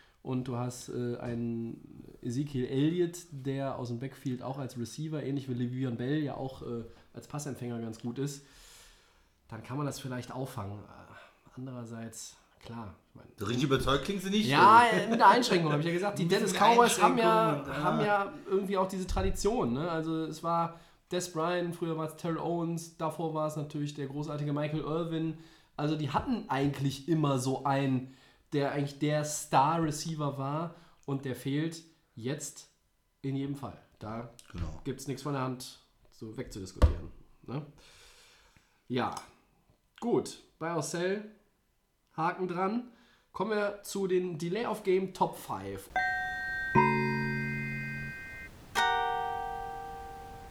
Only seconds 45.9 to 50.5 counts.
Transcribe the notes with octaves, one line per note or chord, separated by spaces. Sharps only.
F#5 G6 A#6
C#3 A3 F#4 A#5 B5 C7 D#7
G4 A#4 F#5